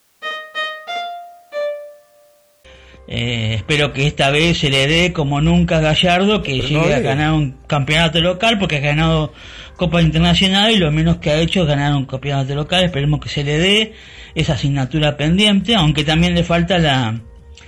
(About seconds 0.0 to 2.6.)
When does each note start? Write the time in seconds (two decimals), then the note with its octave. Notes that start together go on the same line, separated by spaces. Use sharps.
0.22 D#5
0.55 D#5
0.87 F5
1.53 D5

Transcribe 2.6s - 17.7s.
Eh, espero que esta vez se le dé como nunca a Gallardo, que Pero llegue no a ganar un campeonato local, porque ha ganado Copa Internacional y lo menos que ha hecho es ganar un campeonato local. Esperemos que se le dé esa asignatura pendiente, aunque también le falta la,